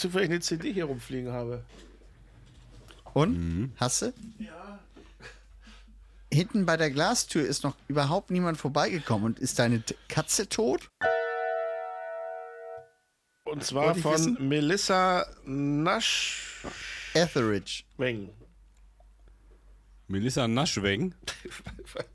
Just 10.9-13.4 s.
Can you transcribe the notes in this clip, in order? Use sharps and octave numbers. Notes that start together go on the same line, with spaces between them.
A#4 E5 F#5 F#6 A6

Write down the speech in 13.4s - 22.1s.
Und zwar von wissen? Melissa Naschweng. Etheridge. Melissa Naschweng.